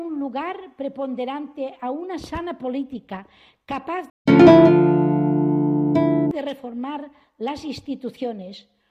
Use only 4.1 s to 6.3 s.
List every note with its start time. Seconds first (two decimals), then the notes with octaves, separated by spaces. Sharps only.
4.27 D2 D3 F3 C#4
4.39 F4
4.47 E4
4.65 F4
5.95 E4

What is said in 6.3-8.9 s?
de reformar las instituciones,